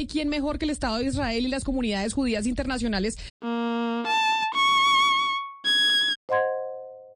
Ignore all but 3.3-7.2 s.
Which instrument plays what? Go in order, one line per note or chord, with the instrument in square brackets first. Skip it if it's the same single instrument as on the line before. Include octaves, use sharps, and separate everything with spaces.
[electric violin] A#3
A5
C#6
G#6
[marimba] C5 D#5 F#5 C6 G#6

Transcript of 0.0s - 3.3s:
y quién mejor que el Estado de Israel y las comunidades judías internacionales